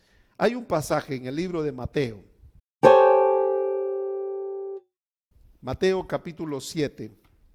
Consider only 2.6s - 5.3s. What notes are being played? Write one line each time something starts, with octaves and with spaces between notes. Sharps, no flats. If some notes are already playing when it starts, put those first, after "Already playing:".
G4 A4 C5 C#5 G#5